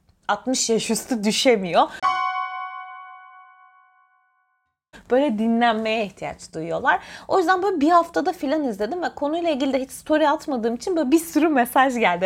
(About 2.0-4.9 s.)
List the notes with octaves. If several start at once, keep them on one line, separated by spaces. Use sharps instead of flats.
F#5 C6 C#6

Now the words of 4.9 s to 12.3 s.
Böyle dinlenmeye ihtiyaç duyuyorlar. O yüzden böyle bir haftada filan izledim ve konuyla ilgili de hiç story atmadığım için böyle bir sürü mesaj geldi.